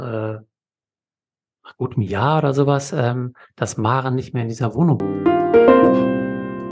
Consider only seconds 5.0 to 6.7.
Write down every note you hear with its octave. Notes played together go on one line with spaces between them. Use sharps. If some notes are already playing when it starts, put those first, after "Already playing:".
Already playing: G2 D#3 G3 C4 G4
F4
A#3 A#4
C4 C5
C2 A#2 G3 C4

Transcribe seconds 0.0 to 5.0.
äh, nach gutem Jahr oder sowas, ähm, dass Maren nicht mehr in dieser Wohnung